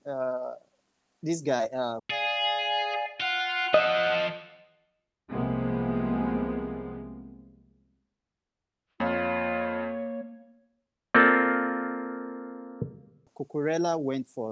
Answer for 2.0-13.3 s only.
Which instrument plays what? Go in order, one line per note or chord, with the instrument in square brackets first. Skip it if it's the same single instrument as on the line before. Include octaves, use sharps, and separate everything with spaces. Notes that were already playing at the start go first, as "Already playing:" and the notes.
[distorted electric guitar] G#4 [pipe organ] D5 F5 G#5
[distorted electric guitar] F4 [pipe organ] F#5 F#6
[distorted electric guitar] F3 A4 [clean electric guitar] D#5
[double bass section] C2 C3 F3 G#3 A#3 B3
[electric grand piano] F2 [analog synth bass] A#3 [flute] F4 [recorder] C#5
[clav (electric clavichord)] A#3 C4 F4 A4 D5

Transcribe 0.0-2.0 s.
uh, this guy uh,